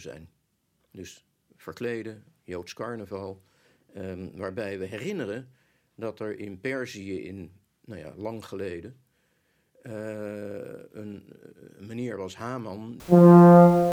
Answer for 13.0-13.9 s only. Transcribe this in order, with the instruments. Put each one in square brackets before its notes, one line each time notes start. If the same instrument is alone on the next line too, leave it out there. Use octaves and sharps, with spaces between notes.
[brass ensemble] F3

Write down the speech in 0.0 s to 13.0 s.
zijn. Dus verkleden, Joods carnaval, ehm, waarbij we herinneren dat er in Perzië in, nou ja, lang geleden, eh, een, een meneer was Haman